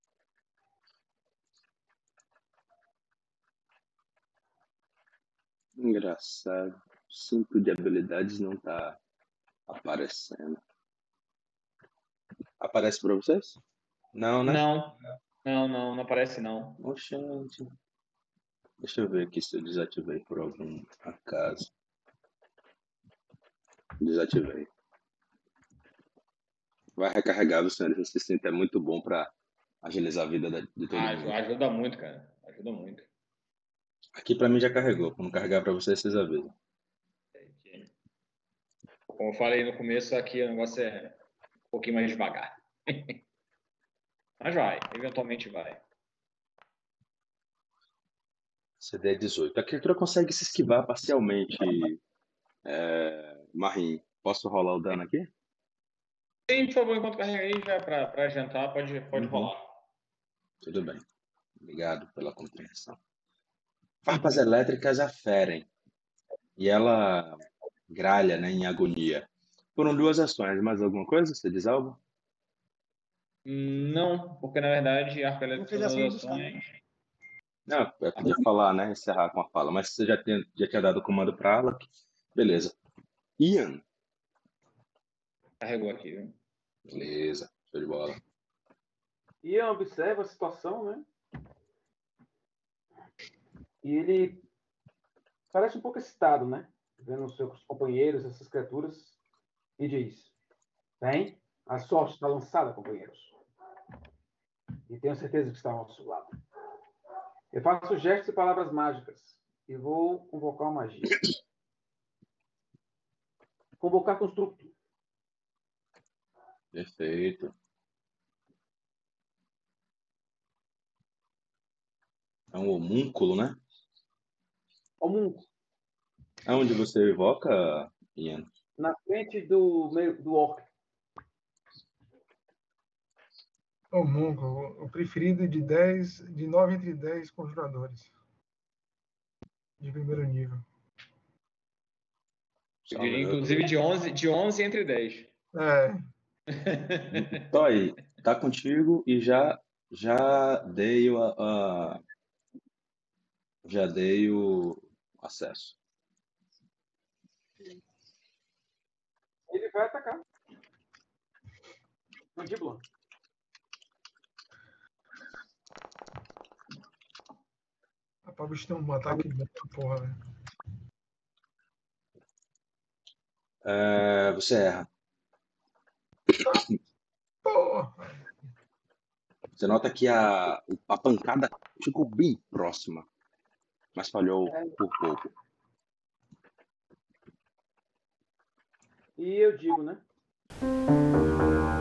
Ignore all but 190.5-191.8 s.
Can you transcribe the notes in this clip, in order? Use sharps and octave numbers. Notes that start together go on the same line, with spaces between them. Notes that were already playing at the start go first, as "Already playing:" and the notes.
C4
D3
D#2
D#2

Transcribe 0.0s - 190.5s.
Engraçado. O cinto de habilidades não tá aparecendo. Aparece pra vocês? Não, né? Não, não, não, não aparece não. Oxente. Deixa eu ver aqui se eu desativei por algum acaso. Desativei. Vai recarregar, senhores. Esse cinto é muito bom pra agilizar a vida da- de todo Ah, mundo. ajuda muito, cara. Ajuda muito. Aqui pra mim já carregou. Quando carregar pra vocês, vocês avisam. Como eu falei no começo, aqui o negócio é um pouquinho mais devagar. Mas vai, eventualmente vai. CD 18. A criatura consegue se esquivar parcialmente. É... Marim, posso rolar o dano aqui? Sim, por favor, enquanto carrega aí, já pra, pra adiantar, pode, pode Uhum. rolar. Tudo bem. Obrigado pela compreensão. Farpas elétricas aferem. E ela gralha, né, em agonia. Foram duas ações. Mais alguma coisa? Você diz algo? Não, porque na verdade arco elétrico fez são ação duas dos ações. Não, eu podia falar, né? Encerrar com a fala. Mas você já tinha, já tinha dado o comando para ela. Beleza. Ian. Carregou aqui, viu? Beleza. Show de bola. Ian observa a situação, né? E ele parece um pouco excitado, né? Vendo os seus companheiros, essas criaturas, e diz: Bem, a sorte está lançada, companheiros. E tenho certeza que está ao nosso lado. Eu faço gestos e palavras mágicas e vou convocar uma magia. Convocar construto. Perfeito. É um homúnculo, né? Homúnculo. Aonde você evoca, Ian? Na frente do meio do orc. O Mungo, o preferido de 10, de 9 entre 10 conjuradores. De primeiro nível. Inclusive de 11, de 11 entre 10. É, Toy, tá contigo e já já dei o a, a- já dei o acesso. Ele vai atacar. Mandíbula. Rapaz, o bicho tem um ataque muito porra, velho. É, você erra. Porra! Você nota que a, a pancada ficou bem próxima, mas falhou por pouco. E eu digo, né?